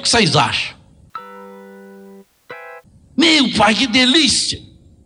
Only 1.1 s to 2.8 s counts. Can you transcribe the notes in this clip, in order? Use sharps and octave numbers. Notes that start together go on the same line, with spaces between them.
G3 B4 A#5 E6
B4 C5 E5 G5 G#5